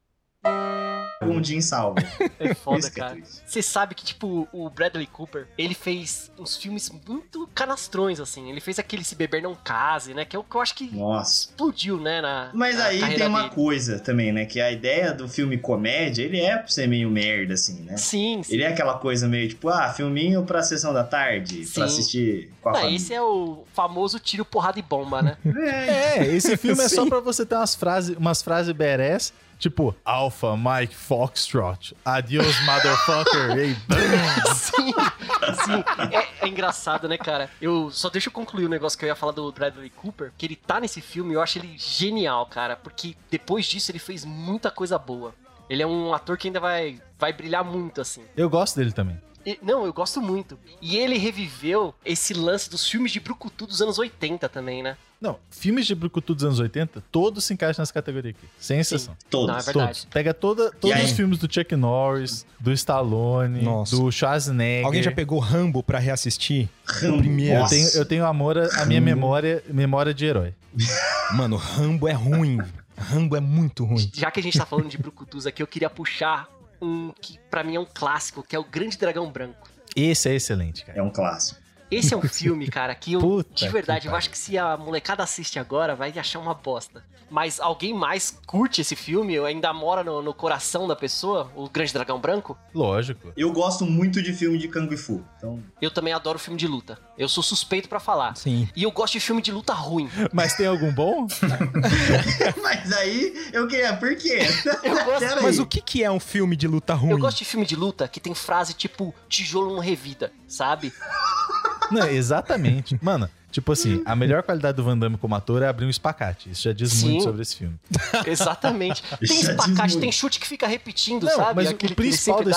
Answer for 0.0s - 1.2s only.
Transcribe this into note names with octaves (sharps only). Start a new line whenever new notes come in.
G3 D#5 E5